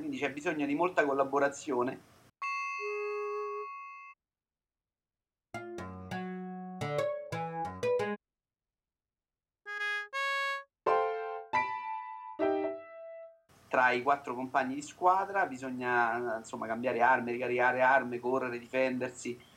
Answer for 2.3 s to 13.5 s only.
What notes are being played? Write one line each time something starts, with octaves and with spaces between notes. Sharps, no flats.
C#6 C7 E7
G#4
F4
F#2
F#3
D3
C#5
E3
F#2
B4
G#3
G#4
G#4
C#5
A4 C5 F5 G5 C6
A5 B5 B6 D7
D#4 G4 E5 G5
E5